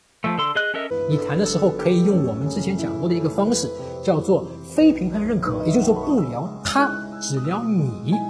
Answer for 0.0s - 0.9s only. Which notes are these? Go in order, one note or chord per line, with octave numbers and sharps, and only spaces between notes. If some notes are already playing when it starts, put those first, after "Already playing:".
F3 A3
D3 A4 C6
G#4 D#5 F#6
C#4 A4 A#4 D#5 E5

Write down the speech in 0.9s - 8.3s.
你谈的时候可以用我们之前讲过的一个方式，叫做非评判认可，也就是说不聊他，只聊你